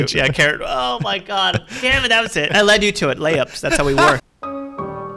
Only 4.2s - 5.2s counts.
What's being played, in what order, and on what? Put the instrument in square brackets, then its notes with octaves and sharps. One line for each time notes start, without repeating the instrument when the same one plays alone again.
[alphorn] C#4 [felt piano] D#6
[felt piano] D#1 C#6 [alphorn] G3